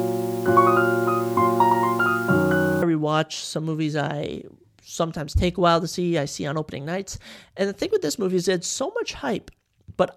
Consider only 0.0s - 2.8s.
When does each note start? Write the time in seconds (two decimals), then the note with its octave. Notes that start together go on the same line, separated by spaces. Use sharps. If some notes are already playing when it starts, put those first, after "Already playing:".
Already playing: A#2 F#3
0.46 A#2 F#3 F#6
0.57 C#6
0.67 D#6
0.76 F6
1.07 D#6
1.37 A#2 F#3 C6
1.60 A#5
1.71 A#5
1.83 C6
1.99 F6
2.06 D#6
2.28 F#2 D#3 F#3 F6
2.51 F#6